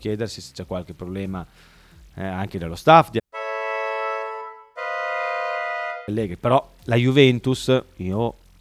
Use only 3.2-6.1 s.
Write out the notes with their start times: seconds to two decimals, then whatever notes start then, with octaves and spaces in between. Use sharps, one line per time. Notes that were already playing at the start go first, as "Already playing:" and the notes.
3.34 A4 C#5 E5 B5
4.77 B4 C5 D#5 F5